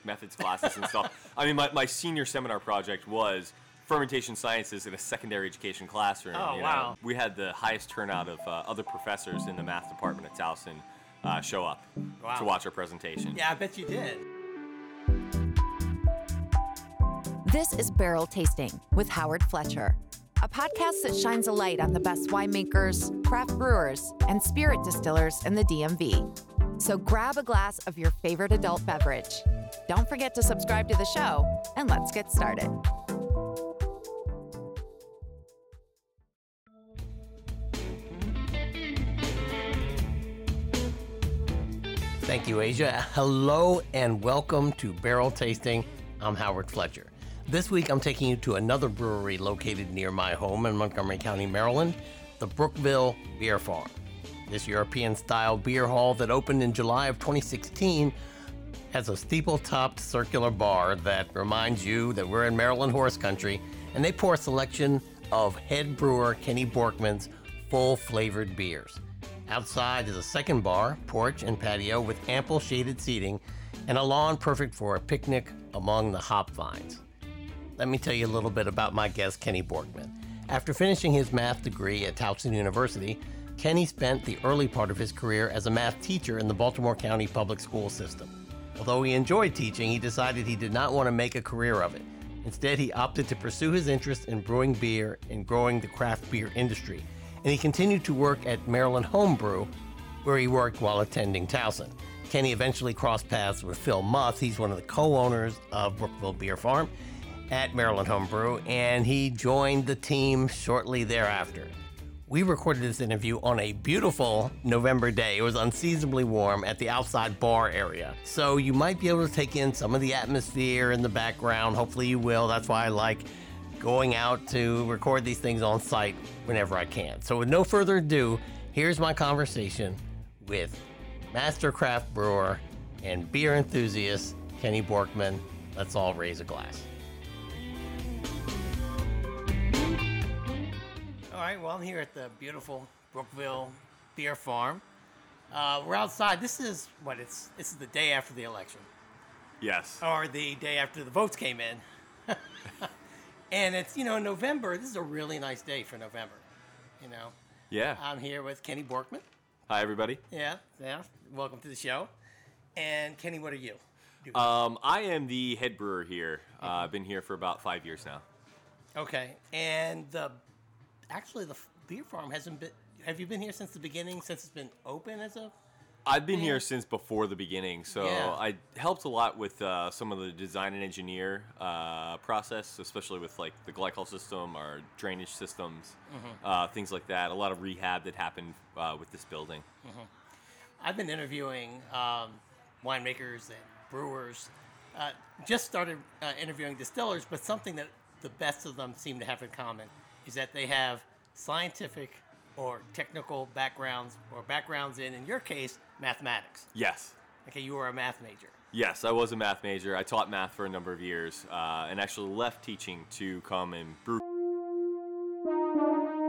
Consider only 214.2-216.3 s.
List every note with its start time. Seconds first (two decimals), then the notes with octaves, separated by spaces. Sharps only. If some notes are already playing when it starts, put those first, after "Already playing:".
Already playing: F4
215.45 D#4
215.60 D#4
215.75 D4
215.90 D#4
216.06 D#4